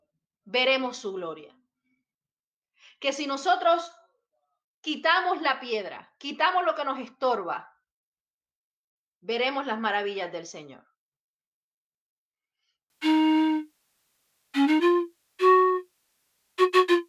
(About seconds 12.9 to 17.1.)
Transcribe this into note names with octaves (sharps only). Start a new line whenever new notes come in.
D#4
C#4
D#4
F4
F#4
F#4
F#4
F4